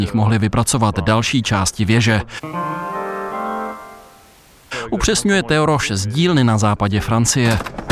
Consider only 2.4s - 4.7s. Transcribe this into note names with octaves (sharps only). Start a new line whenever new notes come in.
D#3
F3 D4 F4 C5
D#3
F3
G3
A#3 D4 A4 C5 D#5
A3 C4 D#4 G4 C5 F5